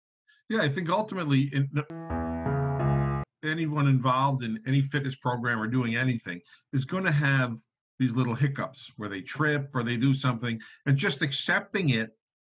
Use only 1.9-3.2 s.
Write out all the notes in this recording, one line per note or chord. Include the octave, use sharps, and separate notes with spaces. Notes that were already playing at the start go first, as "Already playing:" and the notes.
Already playing: E3
E2
C#3
C#2